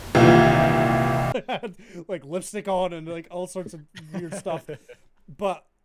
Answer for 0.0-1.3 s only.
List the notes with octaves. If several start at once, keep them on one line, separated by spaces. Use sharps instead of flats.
C2 A#2 D#3 E3 F4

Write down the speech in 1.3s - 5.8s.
like, I had like lipstick on and like all sorts of weird stuff. But